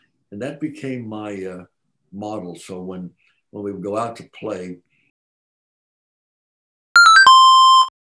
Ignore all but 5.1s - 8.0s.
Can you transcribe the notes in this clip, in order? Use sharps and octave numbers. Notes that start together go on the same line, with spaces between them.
F6
E6
G6
C6